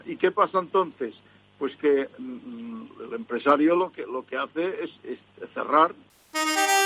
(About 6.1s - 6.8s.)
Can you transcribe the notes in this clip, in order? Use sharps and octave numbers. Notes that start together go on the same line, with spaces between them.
D#4
D#4
G4
G4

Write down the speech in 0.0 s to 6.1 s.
¿Y qué pasa entonces? Pues que mm, el empresario lo que lo que hace es, cerrar,